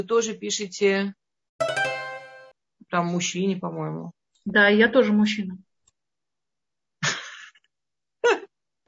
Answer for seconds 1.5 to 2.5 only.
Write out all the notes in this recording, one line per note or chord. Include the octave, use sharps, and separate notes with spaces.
E5
F#5
G5
C5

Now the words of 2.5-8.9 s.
там мужчине, по-моему. Да, я тоже мужчина. Нет,